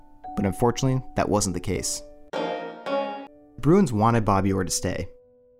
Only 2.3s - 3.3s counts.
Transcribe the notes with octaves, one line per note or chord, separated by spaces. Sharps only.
F3 A#3 D#4 A#4
G#3 C#4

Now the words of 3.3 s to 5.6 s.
The Bruins wanted Bobby Orr to stay.